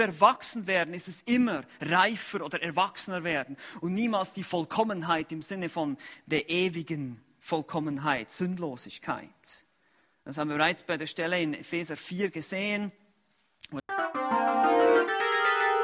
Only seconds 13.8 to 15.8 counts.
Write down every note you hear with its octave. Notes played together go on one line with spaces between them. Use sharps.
G4
E4 F#4
C4 D4
A#3 C4
C4 D4
D#4 F4
E4 F#4
F4 G4
G4 A4
G#4 A#4
G#4 A#4
A4 B4
A4 B4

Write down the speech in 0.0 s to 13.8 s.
erwachsen werden, ist es immer reifer oder erwachsener werden und niemals die Vollkommenheit im Sinne von der ewigen Vollkommenheit, Sündlosigkeit. Das haben wir bereits bei der Stelle in Epheser 4 gesehen, wo